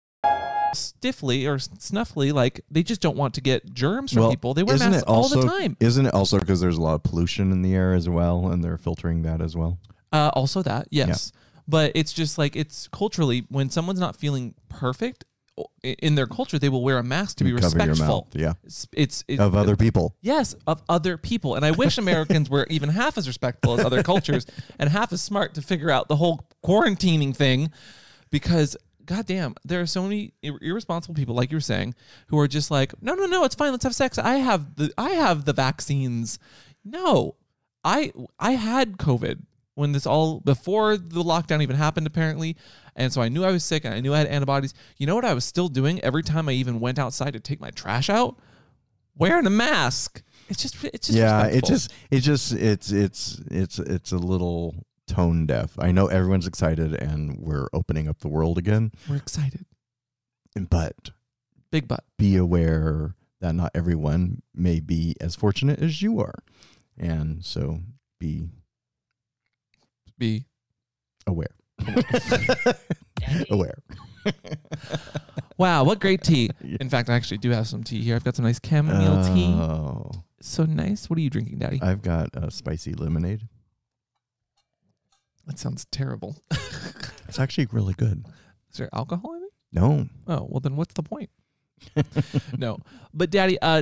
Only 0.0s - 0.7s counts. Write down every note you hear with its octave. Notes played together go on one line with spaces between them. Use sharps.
F5 G#5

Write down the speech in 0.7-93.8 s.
stiffly or snuffly, like they just don't want to get germs from people. They wear masks also, all the time. Isn't it also because there's a lot of pollution in the air as well, and they're filtering that as well? Uh, also that, yes. But it's just like it's culturally when someone's not feeling perfect in their culture, they will wear a mask to be cover respectful. yeah. It's, it's, it- Of other people. Yes, of other people. And I wish Americans were even half as respectful as other cultures and half as smart to figure out the whole quarantining thing because goddamn, there are so many ir- irresponsible people like you were saying who are just like, "No, no, no, it's fine. Let's have sex. I have the I have the vaccines." No. I I had COVID when this all before the lockdown even happened apparently. And so I knew I was sick and I knew I had antibodies. You know what I was still doing every time I even went outside to take my trash out? Wearing a mask. It's just it's just yeah, it just it just it's it's it's it's a little tone deaf. I know everyone's excited and we're opening up the world again, we're excited. but Big but be aware that not everyone may be as fortunate as you are. And so be Be aware. aware. wow, what great tea. In fact, I actually do have some tea here. I've got some nice chamomile tea. Oh, So nice. What are you drinking, Daddy? I've got a spicy lemonade. that sounds terrible. It's actually really good. Is there alcohol in it? No, Oh, well then what's the point? no, but Daddy. Uh,